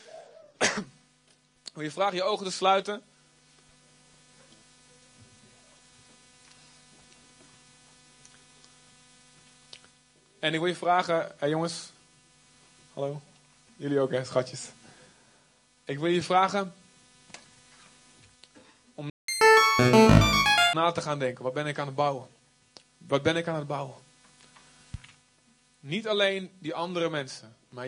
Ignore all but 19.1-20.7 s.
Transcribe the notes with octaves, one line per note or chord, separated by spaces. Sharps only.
C7
A4
C#6
B2
A3
G#1
D6
C#6
G#5
F5